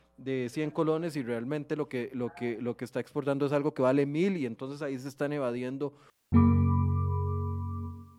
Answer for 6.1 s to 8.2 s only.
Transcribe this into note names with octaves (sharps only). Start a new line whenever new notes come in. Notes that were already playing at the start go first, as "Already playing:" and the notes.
F#2 C#3 A#3 G#4 B5 D6